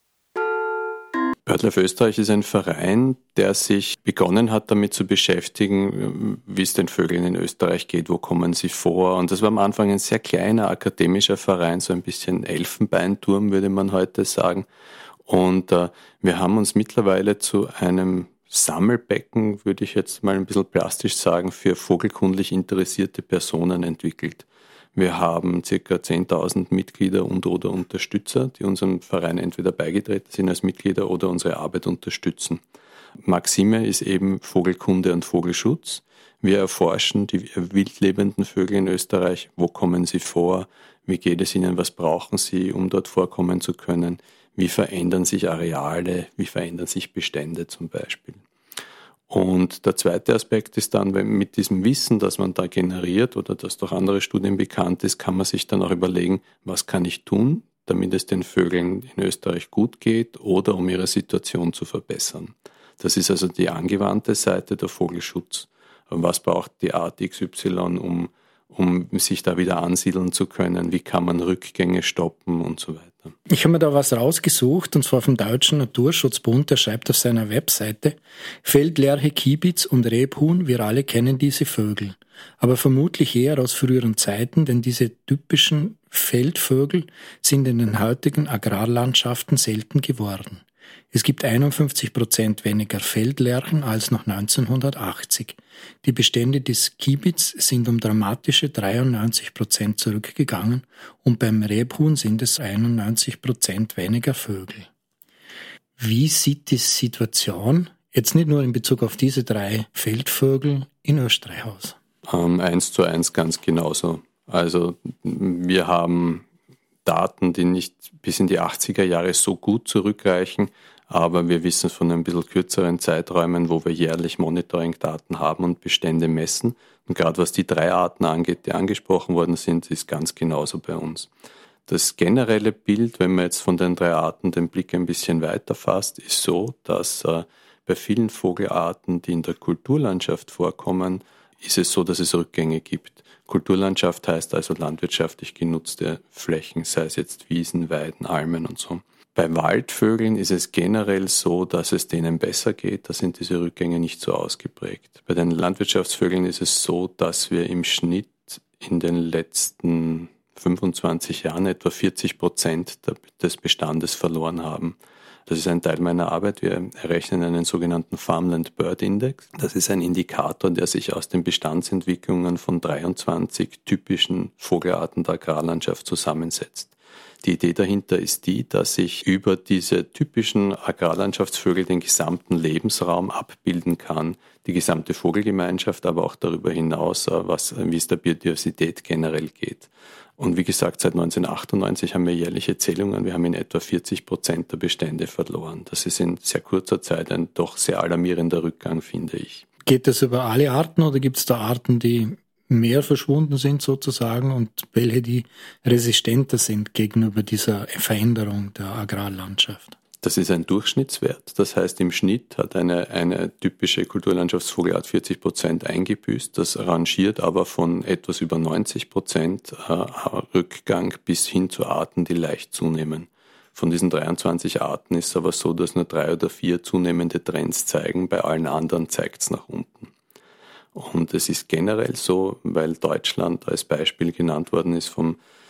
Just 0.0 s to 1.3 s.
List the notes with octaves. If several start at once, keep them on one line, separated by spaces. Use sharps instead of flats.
F#4 A4 A5 F6
C4 E4 C6 G#6 A#6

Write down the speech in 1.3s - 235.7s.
BirdLife Österreich ist ein Verein, der sich begonnen hat, damit zu beschäftigen, wie es den Vögeln in Österreich geht, wo kommen sie vor. Und das war am Anfang ein sehr kleiner akademischer Verein, so ein bisschen Elfenbeinturm, würde man heute sagen. Und äh, wir haben uns mittlerweile zu einem Sammelbecken, würde ich jetzt mal ein bisschen plastisch sagen, für vogelkundlich interessierte Personen entwickelt. Wir haben circa 10.000 Mitglieder und oder Unterstützer, die unserem Verein entweder beigetreten sind als Mitglieder oder unsere Arbeit unterstützen. Maxime ist eben Vogelkunde und Vogelschutz. Wir erforschen die wildlebenden Vögel in Österreich. Wo kommen sie vor? Wie geht es ihnen? Was brauchen sie, um dort vorkommen zu können? Wie verändern sich Areale? Wie verändern sich Bestände zum Beispiel? Und der zweite Aspekt ist dann, wenn mit diesem Wissen, das man da generiert oder das durch andere Studien bekannt ist, kann man sich dann auch überlegen, was kann ich tun, damit es den Vögeln in Österreich gut geht oder um ihre Situation zu verbessern. Das ist also die angewandte Seite der Vogelschutz. Was braucht die Art XY, um, um sich da wieder ansiedeln zu können? Wie kann man Rückgänge stoppen und so weiter? Ich habe mir da was rausgesucht, und zwar vom Deutschen Naturschutzbund, der schreibt auf seiner Webseite, Feldlerche, Kiebitz und Rebhuhn, wir alle kennen diese Vögel. Aber vermutlich eher aus früheren Zeiten, denn diese typischen Feldvögel sind in den heutigen Agrarlandschaften selten geworden. Es gibt 51 Prozent weniger Feldlerchen als noch 1980. Die Bestände des Kiebitz sind um dramatische 93 Prozent zurückgegangen und beim Rebhuhn sind es 91 Prozent weniger Vögel. Wie sieht die Situation jetzt nicht nur in Bezug auf diese drei Feldvögel in Österreich aus? Ähm, eins zu eins ganz genauso. Also wir haben Daten, die nicht bis in die 80er Jahre so gut zurückreichen, aber wir wissen von ein bisschen kürzeren Zeiträumen, wo wir jährlich Monitoring-Daten haben und Bestände messen. Und gerade was die drei Arten angeht, die angesprochen worden sind, ist ganz genauso bei uns. Das generelle Bild, wenn man jetzt von den drei Arten den Blick ein bisschen weiter fasst, ist so, dass äh, bei vielen Vogelarten, die in der Kulturlandschaft vorkommen, ist es so, dass es Rückgänge gibt. Kulturlandschaft heißt also landwirtschaftlich genutzte Flächen, sei es jetzt Wiesen, Weiden, Almen und so. Bei Waldvögeln ist es generell so, dass es denen besser geht. Da sind diese Rückgänge nicht so ausgeprägt. Bei den Landwirtschaftsvögeln ist es so, dass wir im Schnitt in den letzten 25 Jahren etwa 40 Prozent des Bestandes verloren haben. Das ist ein Teil meiner Arbeit. Wir errechnen einen sogenannten Farmland Bird Index. Das ist ein Indikator, der sich aus den Bestandsentwicklungen von 23 typischen Vogelarten der Agrarlandschaft zusammensetzt. Die Idee dahinter ist die, dass ich über diese typischen Agrarlandschaftsvögel den gesamten Lebensraum abbilden kann, die gesamte Vogelgemeinschaft, aber auch darüber hinaus, äh, was, wie es der Biodiversität generell geht. Und wie gesagt, seit 1998 haben wir jährliche Zählungen. Wir haben in etwa 40 Prozent der Bestände verloren. Das ist in sehr kurzer Zeit ein doch sehr alarmierender Rückgang, finde ich. Geht das über alle Arten oder gibt es da Arten, die mehr verschwunden sind sozusagen und welche die resistenter sind gegenüber dieser Veränderung der Agrarlandschaft. Das ist ein Durchschnittswert. Das heißt, im Schnitt hat eine, eine typische Kulturlandschaftsvogelart 40 Prozent eingebüßt. Das rangiert aber von etwas über 90 Prozent äh, Rückgang bis hin zu Arten, die leicht zunehmen. Von diesen 23 Arten ist es aber so, dass nur drei oder vier zunehmende Trends zeigen. Bei allen anderen zeigt es nach unten. Und es ist generell so, weil Deutschland als Beispiel genannt worden ist vom